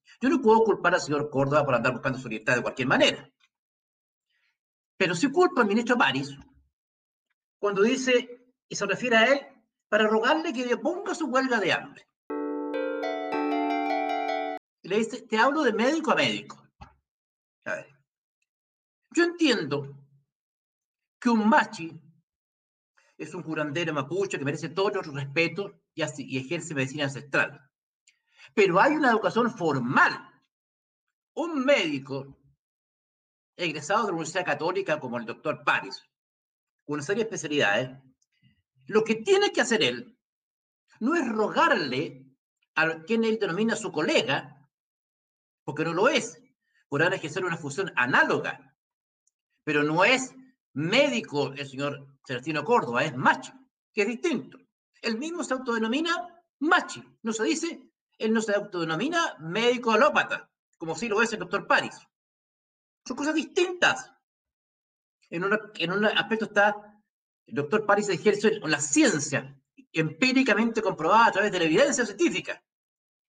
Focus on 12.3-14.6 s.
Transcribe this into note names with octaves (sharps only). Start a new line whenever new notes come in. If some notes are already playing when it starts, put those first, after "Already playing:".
Already playing: D4 F#4 A4 B4
A#4 C5
E5 F#5
D4 F#4 A4 G5 A5
F5 G5
F5 G5
G5
E5 F#5
F5 G5
E5 F#5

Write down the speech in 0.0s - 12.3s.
yo no puedo culpar al señor Córdoba por andar buscando su libertad de cualquier manera. Pero sí culpa al ministro París cuando dice, y se refiere a él, para rogarle que ponga su huelga de hambre.